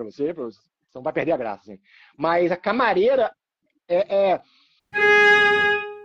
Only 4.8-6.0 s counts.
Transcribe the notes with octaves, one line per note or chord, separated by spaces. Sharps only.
G#4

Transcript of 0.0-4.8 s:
você, você não vai perder a graça. Assim. Mas a camareira é, é